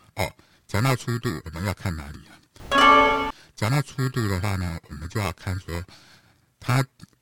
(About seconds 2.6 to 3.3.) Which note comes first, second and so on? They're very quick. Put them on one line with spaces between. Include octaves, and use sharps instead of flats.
C#5 C#4 D5 A4